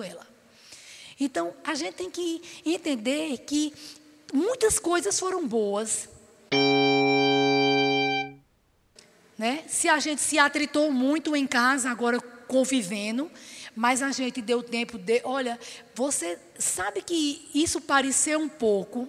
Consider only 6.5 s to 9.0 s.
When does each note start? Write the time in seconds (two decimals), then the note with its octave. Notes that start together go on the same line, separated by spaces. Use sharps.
6.53 C#3 G5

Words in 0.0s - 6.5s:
ela. Então, a gente tem que entender que muitas coisas foram boas.